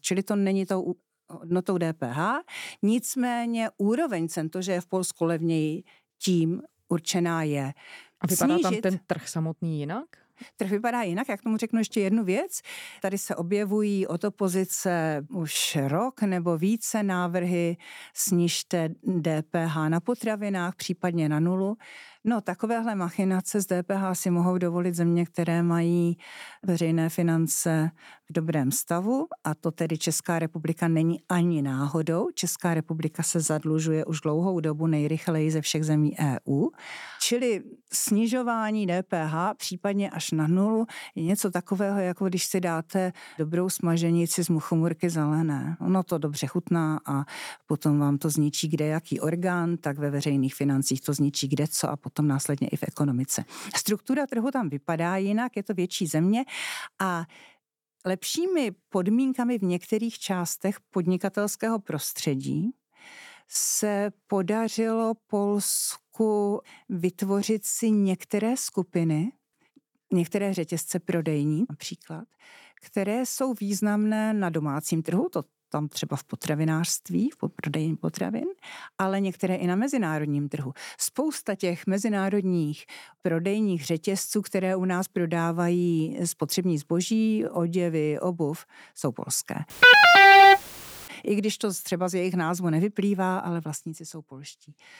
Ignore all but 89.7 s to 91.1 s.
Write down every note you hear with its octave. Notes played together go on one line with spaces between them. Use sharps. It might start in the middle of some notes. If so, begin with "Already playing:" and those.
B4
G#5
F5
G4